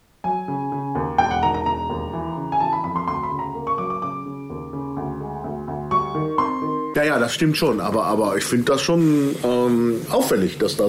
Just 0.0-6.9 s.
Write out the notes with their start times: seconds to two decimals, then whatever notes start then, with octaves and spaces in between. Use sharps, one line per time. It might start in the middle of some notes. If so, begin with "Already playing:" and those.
0.24 F#3 G#5
0.48 C#3
0.72 C#3
0.95 D#2
1.18 E1 G5
1.31 F#5
1.42 D#3 A#5
1.54 A#5
1.66 E1 A#5
1.90 D#2
2.13 E3
2.37 C#3
2.52 G#5
2.60 E3 A5
2.73 B5
2.84 F2 B5
2.96 C6
3.07 D2 C6
3.23 B5
3.31 C#3
3.39 A#5
3.55 A#3
3.67 C#6
3.78 F#3 D6
3.90 D6
4.02 C#3 D6
4.26 C#3
4.50 D#2
4.73 C#3
4.96 D2
5.20 G#3
5.44 D2
5.68 D2
5.91 G3 C#6
6.15 D#3
6.38 C4 C6
6.62 D#3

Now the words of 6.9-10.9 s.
Ja, ja, das stimmt schon, aber, aber ich finde das schon ähm, auffällig, dass da